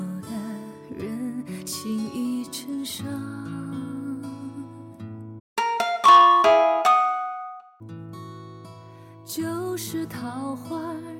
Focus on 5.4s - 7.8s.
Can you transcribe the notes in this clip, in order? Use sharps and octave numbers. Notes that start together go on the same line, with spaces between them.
A#4
F5
F4 B5 C#6 D6
E4 G#4 F5
F#5 D#6